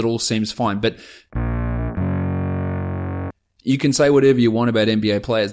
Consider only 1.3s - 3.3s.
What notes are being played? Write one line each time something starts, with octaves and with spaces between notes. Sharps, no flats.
A#1
F#2 C#3